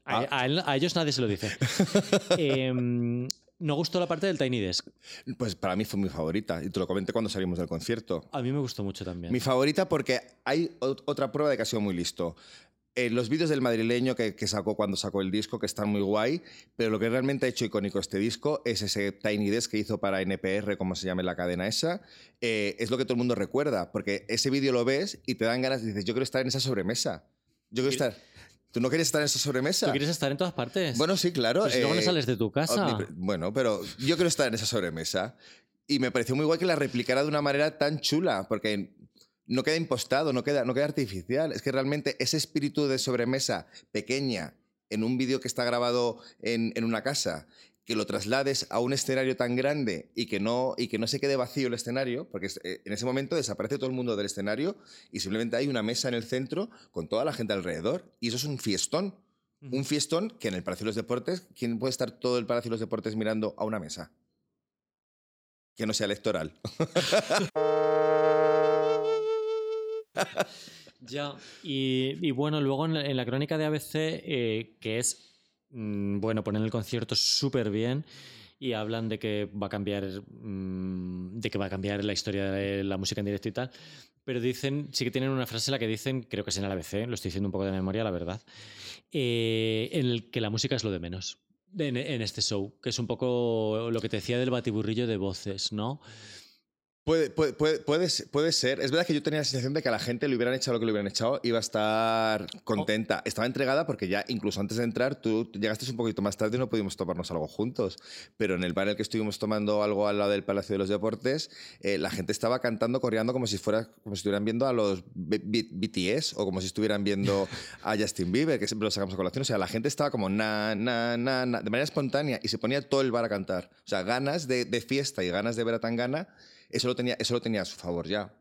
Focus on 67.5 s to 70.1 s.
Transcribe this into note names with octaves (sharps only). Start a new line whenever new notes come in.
D#3 A4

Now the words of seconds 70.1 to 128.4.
Ya, y, bueno, luego en la, en la crónica de ABC, eh, que es, mm, bueno, ponen el concierto súper bien y hablan de que va a cambiar, mm, de que va a cambiar la historia de la música en directo y tal, pero dicen, sí que tienen una frase en la que dicen, creo que es en el ABC, lo estoy diciendo un poco de memoria, la verdad, eh, en el que la música es lo de menos. En, en este show, que es un poco lo que te decía del batiburrillo de voces, ¿no? Puede, puede, puede, puede ser-. Es verdad que yo tenía la sensación de que a la gente le hubieran echado lo que le hubieran echado, iba a estar contenta. Estaba entregada porque ya, incluso antes de entrar, tú llegaste un poquito más tarde y no pudimos tomarnos algo juntos. Pero en el bar en el que estuvimos tomando algo al lado del Palacio de los Deportes, eh, la gente estaba cantando, coreando como si fuera, como si estuvieran viendo a los B- B- BTS o como si estuvieran viendo a Justin Bieber, que siempre lo sacamos a colación. O sea, la gente estaba como na, na, na, na, de manera espontánea y se ponía todo el bar a cantar. O sea, ganas de, de fiesta y ganas de ver a Tangana, eso lo tenía, eso lo tenía a su favor ya.